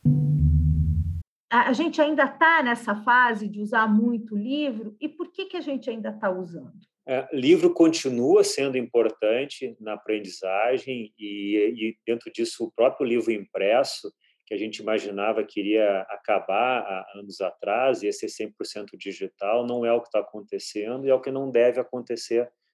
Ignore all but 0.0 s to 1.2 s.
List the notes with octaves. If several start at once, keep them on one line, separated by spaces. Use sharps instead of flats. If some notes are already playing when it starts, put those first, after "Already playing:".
D3 B3
D#2
F1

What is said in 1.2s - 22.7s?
a, gente ainda está nessa fase de usar muito livro, e por que, que a gente ainda está usando? É, livro continua sendo importante na aprendizagem e, e, dentro disso o próprio livro impresso que a gente imaginava que iria acabar há anos atrás ia ser 100% digital não é o que está acontecendo e é o que não deve acontecer